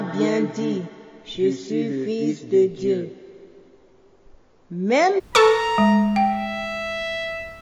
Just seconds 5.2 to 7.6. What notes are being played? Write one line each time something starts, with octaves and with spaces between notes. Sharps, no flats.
A4 B4 A#5 C#6
G#3
E5 G5